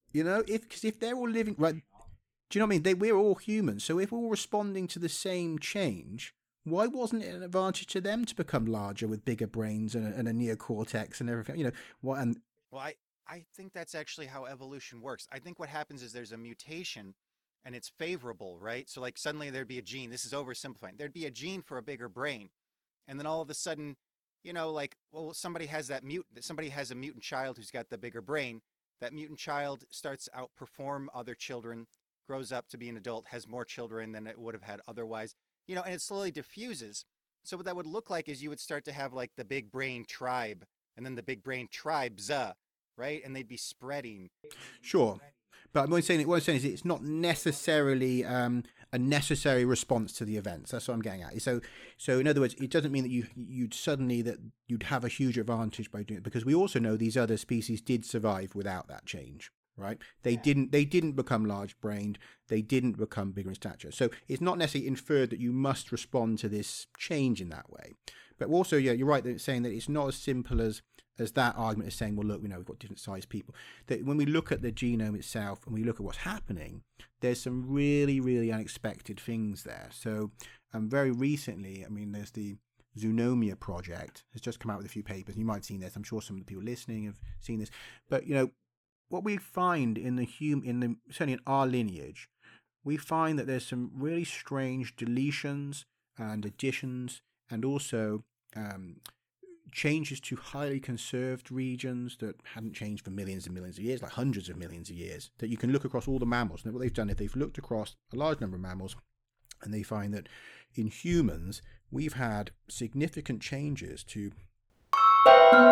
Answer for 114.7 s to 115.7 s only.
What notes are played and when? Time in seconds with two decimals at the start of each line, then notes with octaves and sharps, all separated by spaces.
114.93 C#6 E6
115.26 B4 C5 E5 G5
115.52 B3 F6